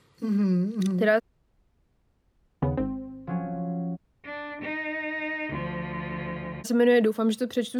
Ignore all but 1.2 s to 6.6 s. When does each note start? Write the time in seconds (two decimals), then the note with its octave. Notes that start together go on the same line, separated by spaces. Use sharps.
2.62 D#2 C#3 B3
2.77 G#1 C4
3.27 F3 F#3 C#4
4.25 D4
4.62 D#4
5.50 D2 F3